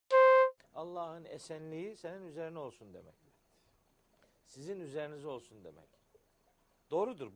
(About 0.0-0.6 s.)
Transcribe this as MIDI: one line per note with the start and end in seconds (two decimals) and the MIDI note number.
0.13 0.45 72